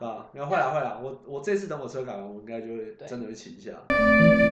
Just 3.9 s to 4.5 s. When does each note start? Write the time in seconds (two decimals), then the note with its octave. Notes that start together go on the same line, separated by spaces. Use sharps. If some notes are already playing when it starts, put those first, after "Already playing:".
Already playing: C4 D5
3.98 A3
4.20 E3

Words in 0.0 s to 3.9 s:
对吧？然后会啦会啦，我我这次等我车改完，我应该就会真的会骑一下，